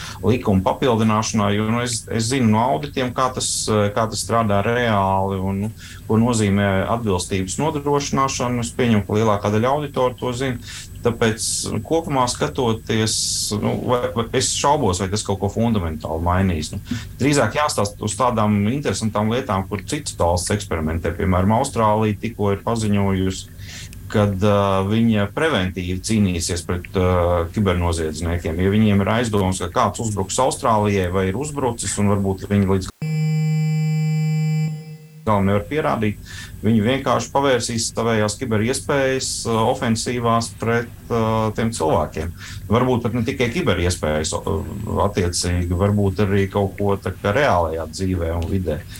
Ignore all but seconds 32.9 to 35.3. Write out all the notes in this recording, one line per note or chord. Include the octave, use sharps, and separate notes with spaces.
D#3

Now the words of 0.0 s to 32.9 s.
likuma papildināšanā. Jo nu, es, es zinu no auditiem, kā tas, uh, kā tas strādā reāli un nu, ko nozīmē atbilstības nodrošināšana. Es pieņemu, ka lielākā daļa auditoru to zina. Tāpēc kopumā skatoties, nu, vai, vai es šaubos, vai tas kaut ko fundamentāli mainīs. Nu, drīzāk jāstāsta uz tādām interesantām lietām, kur citas valsts eksperimentē. Piemēram, Austrālija tikko ir paziņojusi, kad uh, viņa preventīvi cīnīsies pret uh, kibernoziedzniekiem. Ja viņiem ir aizdoms, ka kāds uzbruks Austrālijai vai ir uzbrucis, un varbūt viņi līdz